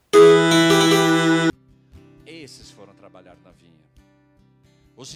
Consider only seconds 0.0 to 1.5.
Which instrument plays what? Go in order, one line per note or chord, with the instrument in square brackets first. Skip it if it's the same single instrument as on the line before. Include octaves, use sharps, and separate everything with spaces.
[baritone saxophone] E3 [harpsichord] G#4
[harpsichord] E4
G4
E4
G4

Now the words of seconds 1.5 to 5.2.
Esses foram trabalhar na vinha. Os